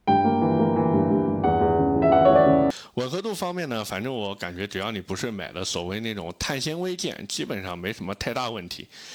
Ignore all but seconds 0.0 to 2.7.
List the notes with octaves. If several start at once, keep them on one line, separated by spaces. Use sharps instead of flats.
G2 G5
A#3
E3
A#3
E3
G2
G2
G2
E2 F#5
E2
C#3
E3
E5
E3 F#5
E3 C#5
D5
C#3